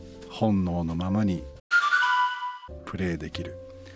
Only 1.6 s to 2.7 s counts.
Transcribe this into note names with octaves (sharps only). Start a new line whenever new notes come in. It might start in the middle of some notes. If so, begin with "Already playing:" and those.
F6
D6
F#6
B5